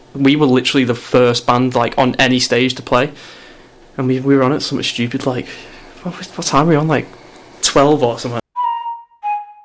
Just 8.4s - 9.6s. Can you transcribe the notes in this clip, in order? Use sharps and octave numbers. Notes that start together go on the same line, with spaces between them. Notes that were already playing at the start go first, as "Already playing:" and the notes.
B5
A#5
G#5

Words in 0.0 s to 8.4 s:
we were literally the first band like on any stage to play, and we we were on it something stupid like what, what time were we on like twelve or something?